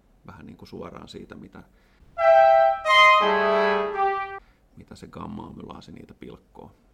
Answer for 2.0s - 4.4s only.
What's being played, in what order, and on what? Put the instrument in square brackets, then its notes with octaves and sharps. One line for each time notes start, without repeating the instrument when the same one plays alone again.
[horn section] E5 G5
D#5 C6
G3 A3 E4 G#4
G4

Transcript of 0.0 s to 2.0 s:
vähän niin kuin suoraan siitä, mitä,